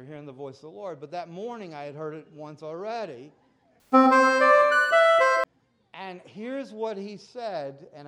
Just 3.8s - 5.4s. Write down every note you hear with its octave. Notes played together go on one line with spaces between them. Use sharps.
C4
C5
D5
F#6
E5
C5